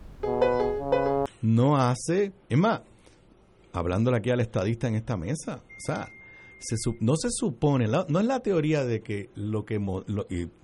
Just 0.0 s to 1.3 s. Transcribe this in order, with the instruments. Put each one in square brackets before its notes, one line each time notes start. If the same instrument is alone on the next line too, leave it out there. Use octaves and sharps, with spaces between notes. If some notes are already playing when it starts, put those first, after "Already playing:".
[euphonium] B2 [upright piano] G#4
[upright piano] B4
G#4
[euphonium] C#3
[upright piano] B4
G#4